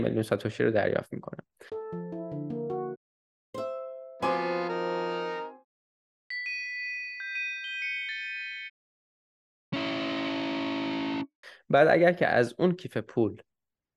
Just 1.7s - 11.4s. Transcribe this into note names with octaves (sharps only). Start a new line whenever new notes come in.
A4
F3
E4
D3
A#3
F#4
C5 E5
F3 B3 C4 F4 F#4 G#5 C6 D6
D#4 A#4
B6
D#7
G6
D#7
G7
C#7
A6
C#4 E4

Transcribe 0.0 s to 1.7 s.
میلیون ساتوشی رو دریافت می‌کنم